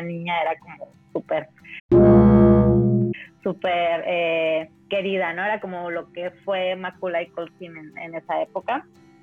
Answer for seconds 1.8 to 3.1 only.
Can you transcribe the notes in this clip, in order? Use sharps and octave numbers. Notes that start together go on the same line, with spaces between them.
C#2 B2 G3 G#3 F4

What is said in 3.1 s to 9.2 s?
súper eh, querida, ¿no? Era como lo que fue Macaulay Culkin en, en esa época.